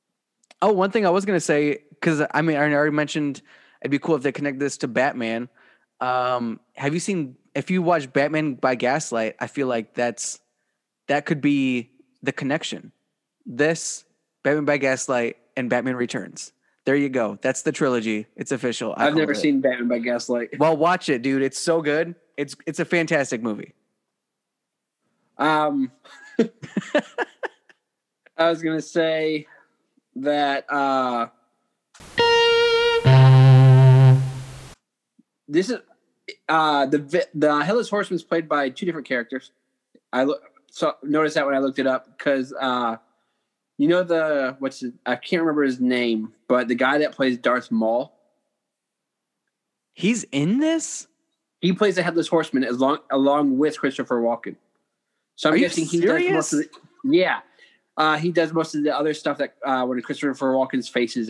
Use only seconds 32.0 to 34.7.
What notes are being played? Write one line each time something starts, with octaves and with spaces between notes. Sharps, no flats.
A#4
C3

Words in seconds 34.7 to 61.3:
this is uh, the the Headless Horseman is played by two different characters. I look so noticed that when I looked it up because uh, you know the what's his, I can't remember his name, but the guy that plays Darth Maul, He's in this. he plays the Headless Horseman as long along with Christopher Walken. So I'm Are guessing he does most of the yeah. Uh, he does most of the other stuff that uh, when Christopher Walken's face is